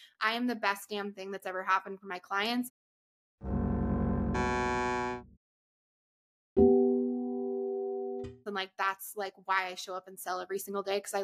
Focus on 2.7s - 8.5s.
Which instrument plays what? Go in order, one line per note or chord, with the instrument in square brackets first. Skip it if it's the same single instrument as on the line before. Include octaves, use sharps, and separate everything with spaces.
[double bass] F#1 C2
[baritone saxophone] B2
[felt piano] B3 G4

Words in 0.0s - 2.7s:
I am the best damn thing that's ever happened for my clients.